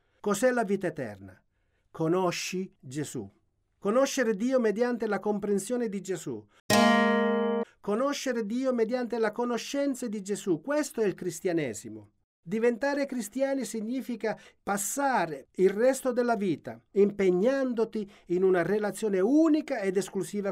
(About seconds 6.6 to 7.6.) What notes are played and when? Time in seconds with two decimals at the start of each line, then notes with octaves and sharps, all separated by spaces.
6.70 G#3 A#3